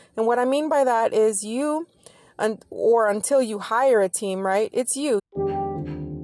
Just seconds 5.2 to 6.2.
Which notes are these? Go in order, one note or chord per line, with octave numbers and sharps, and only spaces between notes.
F2 D#3 G#3 B3 D4 G4
D#2 D3 G3 C4 F4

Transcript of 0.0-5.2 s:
And what I mean by that is you or until you hire a team, right? It's you.